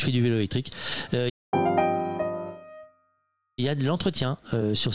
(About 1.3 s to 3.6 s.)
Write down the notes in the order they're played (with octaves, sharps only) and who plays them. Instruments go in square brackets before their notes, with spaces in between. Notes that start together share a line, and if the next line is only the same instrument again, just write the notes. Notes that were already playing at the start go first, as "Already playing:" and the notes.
[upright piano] G#1 G2 F3 G5
F5
D#5 G5
D#5